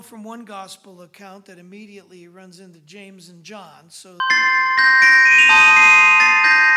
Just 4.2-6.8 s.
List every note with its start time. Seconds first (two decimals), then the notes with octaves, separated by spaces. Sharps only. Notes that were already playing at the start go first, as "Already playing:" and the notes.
Already playing: C6 G6
4.30 A6 C7
4.78 G6 A#6
5.02 A#6 D7
5.25 D#7
5.38 F7
5.49 A5 C6 D#6 G6 D#7
5.64 F7
5.76 C7 D#7
6.20 A6 C7
6.44 G6 A#6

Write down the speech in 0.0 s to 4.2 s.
from one gospel account that immediately he runs into James and John, so